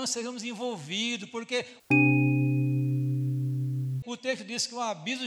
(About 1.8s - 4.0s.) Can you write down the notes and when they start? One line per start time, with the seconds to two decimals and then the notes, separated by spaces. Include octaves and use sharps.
1.90 C3 D4 D#7